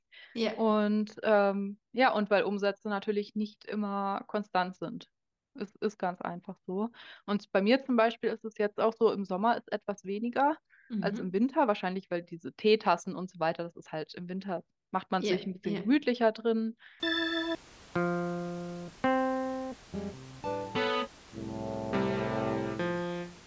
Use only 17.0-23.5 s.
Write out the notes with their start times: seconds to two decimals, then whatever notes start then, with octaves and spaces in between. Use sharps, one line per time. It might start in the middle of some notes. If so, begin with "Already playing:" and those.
17.03 E4 A6
17.95 F3
19.04 C4
19.93 F2 G3 G#3
20.13 C3
20.44 A2 G3 D4 B4 A5
20.76 B3 A4 C#5
21.34 C2 A2
21.93 C3 G3
22.79 F3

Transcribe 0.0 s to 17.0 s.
Ja. Und ähm, ja, und weil Umsätze natürlich nicht immer konstant sind. Es ist ganz einfach so. Und bei mir zum Beispiel ist es jetzt auch so, im Sommer ist etwas weniger als im Mhm. Winter, wahrscheinlich weil diese Teetassen und so weiter, das ist halt im Winter, macht man Ja. sich ein bisschen Ja. gemütlicher drin,